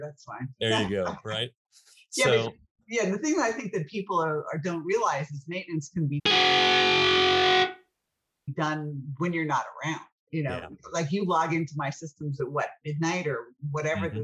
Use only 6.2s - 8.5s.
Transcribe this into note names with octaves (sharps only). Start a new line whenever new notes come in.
F#4 G#4